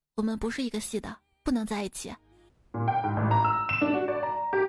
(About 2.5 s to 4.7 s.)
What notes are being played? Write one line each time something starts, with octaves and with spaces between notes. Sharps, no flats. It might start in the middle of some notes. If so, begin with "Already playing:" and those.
A#2
G5
G#2
A1
A#5
E6
E7
D4
F#4
D5
A#5
G4